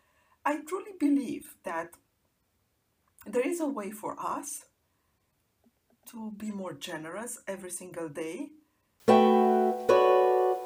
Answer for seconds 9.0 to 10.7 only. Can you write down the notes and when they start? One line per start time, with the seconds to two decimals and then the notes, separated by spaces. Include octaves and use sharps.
9.08 A3 F#4 B4 E5 G5
9.89 F#4 A4 B4 C#5 D5